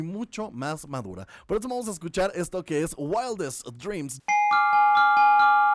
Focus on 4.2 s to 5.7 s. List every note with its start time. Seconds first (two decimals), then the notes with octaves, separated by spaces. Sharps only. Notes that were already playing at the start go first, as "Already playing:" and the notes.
4.28 G#5 C7
4.51 D6 F6
4.73 G#5
4.95 D6 F6
5.17 G#5
5.39 D6 F6